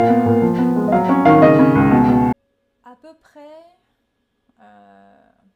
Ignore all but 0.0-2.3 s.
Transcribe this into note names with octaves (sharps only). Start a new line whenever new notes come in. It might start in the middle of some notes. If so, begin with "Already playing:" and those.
Already playing: A#2 F5
B3
A#2
F3
B3
G#3
D#5
F#3 F5
C#4
D#3 F5
C#3 D#5
C#3
C#2
B2
B2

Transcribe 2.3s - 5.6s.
À peu près. Euh,